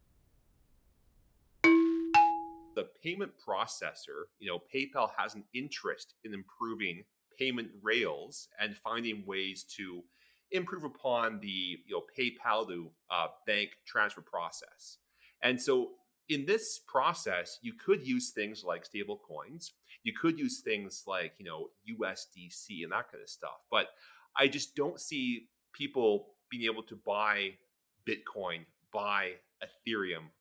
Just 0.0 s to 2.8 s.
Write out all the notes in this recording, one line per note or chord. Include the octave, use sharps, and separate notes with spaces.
E4
G#5